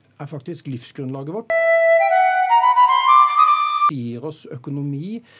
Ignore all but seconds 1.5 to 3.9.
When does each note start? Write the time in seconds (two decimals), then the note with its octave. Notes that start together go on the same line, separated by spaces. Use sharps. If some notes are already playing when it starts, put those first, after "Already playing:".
Already playing: E5
2.00 G5
2.10 F#5
2.50 A#5
2.62 B5
2.76 B5
2.88 C6
3.08 D6
3.28 D6
3.37 D#6
3.46 D6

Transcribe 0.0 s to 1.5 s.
er faktisk livsgrunnlaget vårt.